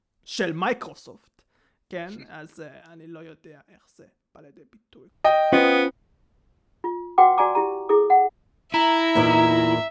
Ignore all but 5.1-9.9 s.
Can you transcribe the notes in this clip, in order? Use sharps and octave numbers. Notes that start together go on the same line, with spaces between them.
D#5 G5
B3 C#4 F4 C5
F4
F#4 B4 F#5 G5 D6
F#4 D5 G#5 A#5 D6
E4 G4 A#5
E4 G#4 A4 D6
F#5
E4 E5 A#5
E2 A#2 D#4